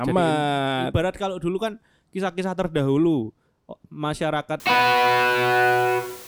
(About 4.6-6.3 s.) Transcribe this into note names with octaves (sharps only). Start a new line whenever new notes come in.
F#4 B4